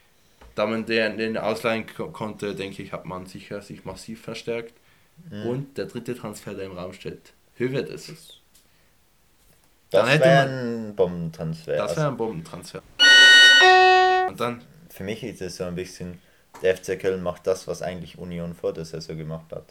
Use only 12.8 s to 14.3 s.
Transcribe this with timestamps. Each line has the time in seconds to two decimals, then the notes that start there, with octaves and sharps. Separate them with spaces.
13.00 F#6 A#6
13.63 F#4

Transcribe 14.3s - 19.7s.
Und dann? Für mich ist es so ein bisschen, der FC Köln macht das, was eigentlich Union vor der Saison gemacht hat.